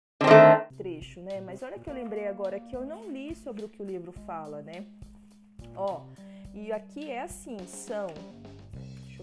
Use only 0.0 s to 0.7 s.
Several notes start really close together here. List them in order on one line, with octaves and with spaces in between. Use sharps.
D3 C4 D#3 A3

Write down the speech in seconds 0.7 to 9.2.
trecho, né? Mas olha que eu lembrei agora que eu não li sobre o que o livro fala, né? Ó, e aqui é assim, são. Deixa